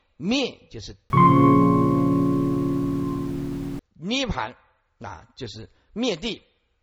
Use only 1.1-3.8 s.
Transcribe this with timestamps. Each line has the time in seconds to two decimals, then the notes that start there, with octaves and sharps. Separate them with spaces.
1.13 A#2 C#3 F3 C6 C#6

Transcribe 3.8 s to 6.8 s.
涅盘，那就是灭地。